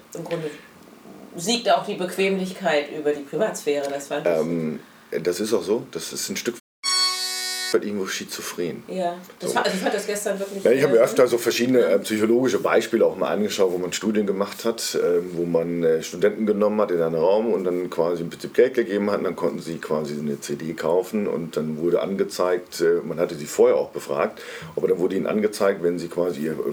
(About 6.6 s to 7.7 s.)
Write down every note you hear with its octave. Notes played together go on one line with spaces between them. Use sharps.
B3 F#4 C#6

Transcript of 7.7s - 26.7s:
weit irgendwo schizophren. Ja, das so. also ich fand das gestern wirklich. Ja, ich habe mir öfter so verschiedene äh, psychologische Beispiele auch mal angeschaut, wo man Studien gemacht hat, äh, wo man äh, Studenten genommen hat in einen Raum und dann quasi im Prinzip Geld gegeben hat und dann konnten sie quasi eine CD kaufen und dann wurde angezeigt, äh, man hatte sie vorher auch befragt, aber dann wurde ihnen angezeigt, wenn sie quasi ihre